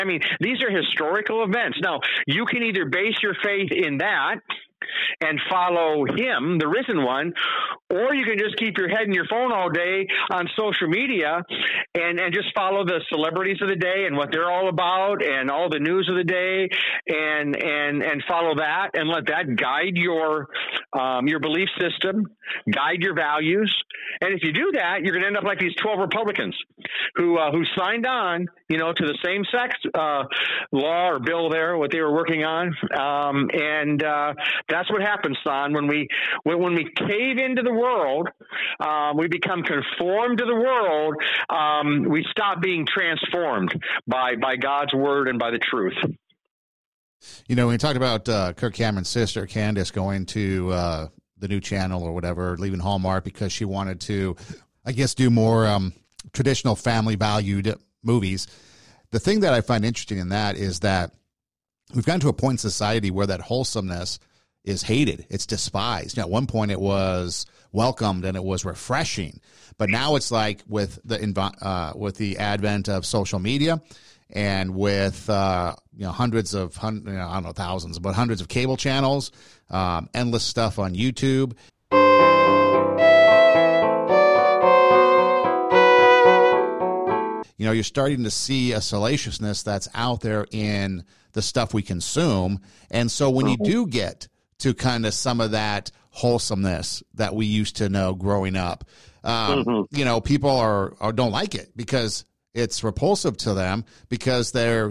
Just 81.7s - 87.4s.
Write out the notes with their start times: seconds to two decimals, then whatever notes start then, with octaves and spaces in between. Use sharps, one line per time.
81.92 G2 C5
82.19 E3 G3 C4
82.46 G2
82.73 E3 G3 C4
83.00 E3 E5
83.27 A3 C4
83.55 E3
83.82 A3 C4
84.09 F#3 D5
84.35 B3 F#4
84.62 F#3 C5
84.90 B3 F#4
85.18 F#3
85.44 B3 E4
85.71 F#3 B4
85.98 B3 E4
86.25 F#3
86.52 A3 E4 G4
86.80 F#3
87.07 A3 E4 G4